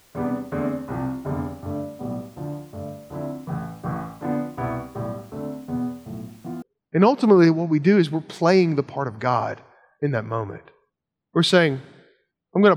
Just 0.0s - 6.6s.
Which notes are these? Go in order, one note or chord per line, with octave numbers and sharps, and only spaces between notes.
E2 C3 G3 B3 D4
E2 D3 A3 C4
C2 C3 F3
F1 E2 D3 G3
G2 D3 A3
B1 A2 G3 B3
D2 D3 F3
G2 D3 A3
D2 D3 F3 C4 E4
A1 A2 E3
A1 A2 E3
D3 F3 B3
C2 B2 B3 E4
B1 A2 G3
D2 D3 A3 C4
E2 B2 B3
B1 A2 F3 A3
E3 B3 F4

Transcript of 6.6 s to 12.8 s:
And ultimately, what we do is we're playing the part of God in that moment. We're saying, I'm going